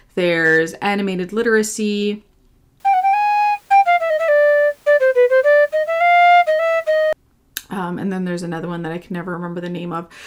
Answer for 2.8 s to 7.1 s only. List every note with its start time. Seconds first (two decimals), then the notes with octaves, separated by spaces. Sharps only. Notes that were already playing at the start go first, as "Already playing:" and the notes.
2.84 G5
2.93 F#5
3.02 G5
3.13 G#5
3.70 G5
3.86 F5
4.00 E5
4.10 D#5
4.19 E5
4.28 D5
4.86 D5
5.00 C5
5.15 B4
5.29 C5
5.43 D5
5.72 D#5
5.87 E5
6.00 F5
6.47 D#5
6.59 E5
6.86 D#5